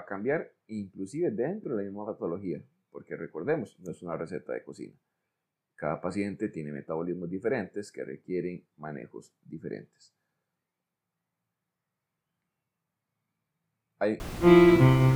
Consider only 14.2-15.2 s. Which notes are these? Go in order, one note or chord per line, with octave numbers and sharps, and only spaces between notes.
F3 E4
C3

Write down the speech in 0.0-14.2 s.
cambiar inclusive dentro de la misma patología, porque recordemos, no es una receta de cocina. Cada paciente tiene metabolismos diferentes que requieren manejos diferentes. Hay,